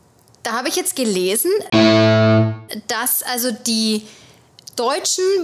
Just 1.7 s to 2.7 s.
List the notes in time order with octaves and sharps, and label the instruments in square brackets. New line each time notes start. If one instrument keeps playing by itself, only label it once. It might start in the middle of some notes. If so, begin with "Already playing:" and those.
[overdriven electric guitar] A2 E4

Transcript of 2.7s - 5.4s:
dass also die deutschen